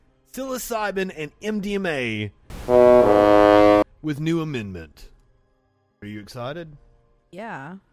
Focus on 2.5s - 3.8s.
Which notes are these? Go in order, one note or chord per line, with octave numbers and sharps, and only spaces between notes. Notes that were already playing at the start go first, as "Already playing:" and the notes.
B2
G#2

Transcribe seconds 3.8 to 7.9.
with new amendment. Are you excited? yeah.